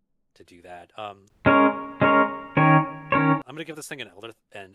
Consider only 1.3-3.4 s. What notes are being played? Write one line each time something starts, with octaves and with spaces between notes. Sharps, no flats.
G#3 C#4 A#4 C#5
G#3 C#4 A#4 C#5
D#3 C#4 A#4 C#5
D#3 C#4 A#4 C#5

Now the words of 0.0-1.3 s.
to do that. Um,